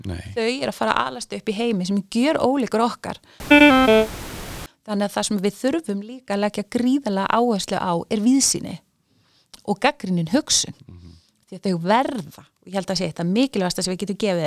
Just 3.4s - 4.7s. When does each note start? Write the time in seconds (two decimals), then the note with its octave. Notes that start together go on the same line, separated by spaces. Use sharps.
3.51 D4
3.61 D4
3.70 C4
3.87 A3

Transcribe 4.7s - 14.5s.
Þannig að það sem við þurfum líka að leggja gríðalega áherslu á er víðsýni og gaggrinin hugsun. Því að þau verða og ég held að sé þetta mikilvægast sem við getum gefið